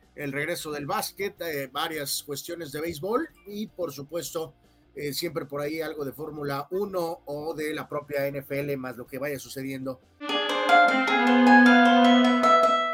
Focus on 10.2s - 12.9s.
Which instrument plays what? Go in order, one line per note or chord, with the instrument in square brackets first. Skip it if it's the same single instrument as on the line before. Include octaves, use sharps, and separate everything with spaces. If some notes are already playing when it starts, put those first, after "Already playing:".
Already playing: [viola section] D4
[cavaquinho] G#4
C5
F5
[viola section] C4 [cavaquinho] F5
[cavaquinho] G#4
[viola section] B3
[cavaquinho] C5
G#5
F5
C5
E5
E5
E5
E5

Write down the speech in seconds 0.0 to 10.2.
el regreso del básquet, eh, varias cuestiones de béisbol y, por supuesto, eh, siempre por ahí algo de Fórmula 1 o de la propia NFL, más lo que vaya sucediendo